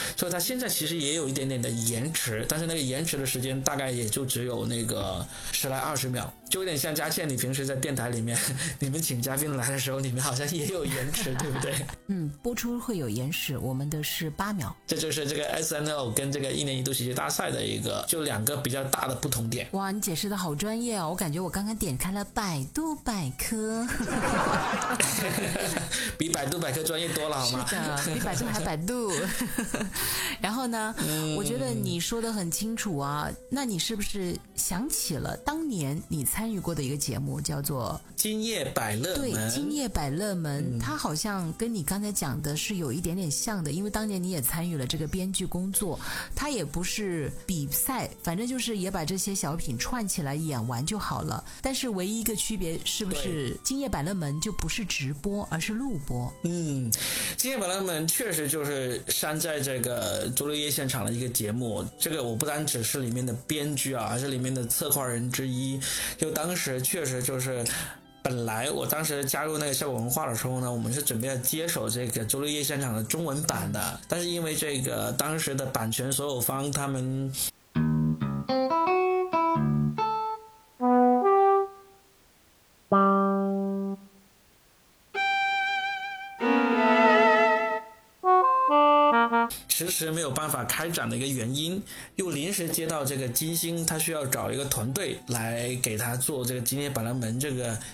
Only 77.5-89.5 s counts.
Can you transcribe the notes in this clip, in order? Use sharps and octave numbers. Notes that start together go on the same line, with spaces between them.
D#2
C#2
C4
E4
F#4
E4
D2
A4
B3
G4
G3
G5
A#3 B3 C#4 A#4
A4 E5
F#4
C5
D4
A#3
A#3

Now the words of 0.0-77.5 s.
所以他现在其实也有一点点的延迟，但是那个延迟的时间大概也就只有那个十来二十秒。就有点像佳倩，你平时在电台里面，你们请嘉宾来的时候，你们好像也有延迟，对不对？嗯，播出会有延迟，我们的是八秒。这就是这个 S N L 跟这个一年一度喜剧大赛的一个，就两个比较大的不同点。哇，你解释的好专业哦！我感觉我刚刚点开了百度百科，比百度百科专业多了，好吗？是的，比百度还百度。然后呢，我觉得你说的很清楚啊，那你是不是想起了当年你参与过的一个节目，叫做《今夜百乐门》？对，《今夜百乐门》，它好像跟你刚才讲的是有一点点像的，因为当年你也参与了这个编剧工作，它也不是比赛，反正就是也把这些小品串起来演完就好了。但是唯一一个区别是不是《今夜百乐门》就不是直播，而是录播？嗯，《今夜百乐门》确实就是山寨这个周六夜现场的一个节目。这个我不单只是里面的编剧啊，还是里面的策划人之一。就当时确实就是。本来我当时加入那个效果文化的时候呢，我们是准备要接手这个周六夜现场的中文版的，但是因为这个当时的版权所有方他们